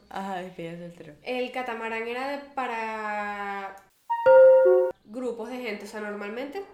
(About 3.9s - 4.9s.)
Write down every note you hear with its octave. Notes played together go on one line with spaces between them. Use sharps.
A#5
C5
F#4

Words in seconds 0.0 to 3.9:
Ajá, despedida soltera. El catamarán era de, para